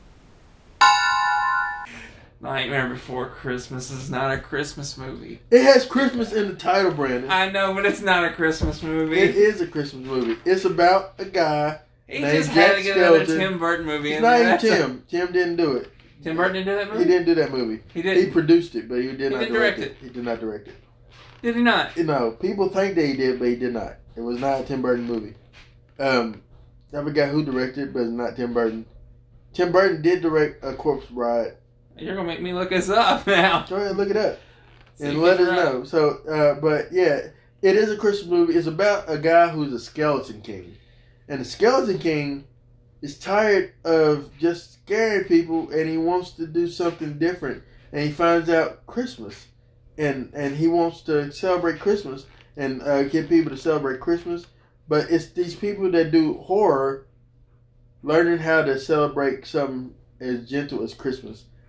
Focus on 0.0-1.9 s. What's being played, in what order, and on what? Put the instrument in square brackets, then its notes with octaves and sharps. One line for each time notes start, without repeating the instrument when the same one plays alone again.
[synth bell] G#5 B5 C6 F6 F#6 A6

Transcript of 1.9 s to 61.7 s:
Nightmare Before Christmas is not a Christmas movie. It has Christmas in the title, Brandon. I know, but it's not a Christmas movie. It is a Christmas movie. It's about a guy. he named just had Jack to get another Skellington. Tim Burton movie It's in not even That's a- Tim. Tim didn't do it. Tim Burton didn't do that movie. He didn't do that movie. He He didn't. produced it, but he did He not didn't direct, direct it. He did not direct it. Did he not? You know, people think that he did, but he did not. It was not a Tim Burton movie. Um, I forgot who directed, but it's not Tim Burton. Tim Burton did direct A Corpse Bride. You're gonna make me look this up now. Go ahead, and look it up. See and let us right. know. So, uh, but yeah, it is a Christmas movie. It's about a guy who's a skeleton king, and the skeleton king is tired of just scaring people, and he wants to do something different. And he finds out Christmas, and and he wants to celebrate Christmas and uh, get people to celebrate Christmas. But it's these people that do horror, learning how to celebrate something as gentle as Christmas,